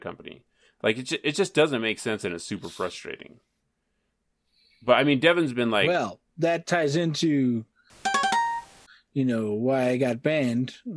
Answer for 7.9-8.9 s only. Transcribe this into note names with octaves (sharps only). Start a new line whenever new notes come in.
G5
C#5
G5
A#5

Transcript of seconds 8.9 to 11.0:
you know, why I got banned